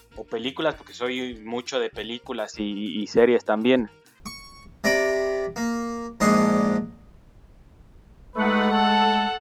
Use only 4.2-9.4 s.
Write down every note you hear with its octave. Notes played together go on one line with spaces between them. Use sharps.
C#6
C3 D5 A#5 B5 D6
A#3
A#1 G#2 D4 D#5 G#5 C6
G#3 A3 D#4 G4 B4 F#5
A4 F#5 A5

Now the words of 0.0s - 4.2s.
o películas, porque soy mucho de películas y, series también.